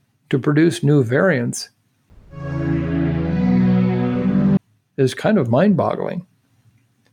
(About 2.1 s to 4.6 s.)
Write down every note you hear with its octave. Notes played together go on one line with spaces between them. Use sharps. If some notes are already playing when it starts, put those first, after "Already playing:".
E2 C#3 E3 C#5
B2 F#3 B3 B4
E2 D3 G3 B4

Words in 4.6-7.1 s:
is kind of mind-boggling